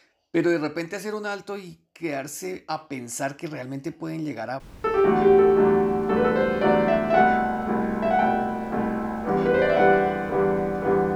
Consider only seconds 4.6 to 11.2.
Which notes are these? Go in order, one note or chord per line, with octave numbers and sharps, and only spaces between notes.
A4
G4
E2 D3 F#3 A3 F#4
G4
A4
E2 D3 F#3 A3
E2 D3 F#3 A3 A4
B4
A4
C5
E2 D3 F#3 A3 D5
E5
E5
C2 B2 A3 F#5
C2 B2 A3
E5
F#5
C2 B2 A3 G5
C2 B2 A3
E2 D3 G3 B3
B4
C5
D5
E5
E2 D3 G3 B3 F#5
E2 D3 G3 B3
E2 D3 G3 B3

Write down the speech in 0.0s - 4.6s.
pero de repente hacer un alto y quedarse a pensar que realmente pueden llegar a